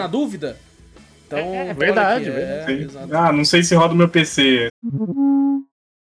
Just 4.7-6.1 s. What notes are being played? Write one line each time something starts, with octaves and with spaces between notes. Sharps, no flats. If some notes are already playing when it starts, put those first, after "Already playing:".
A#3
C#3
A3
F3
C#4